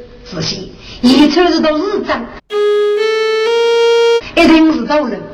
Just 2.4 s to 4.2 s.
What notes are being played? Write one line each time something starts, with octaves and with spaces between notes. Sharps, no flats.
G#4
A4
A#4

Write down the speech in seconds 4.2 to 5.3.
一定是道路，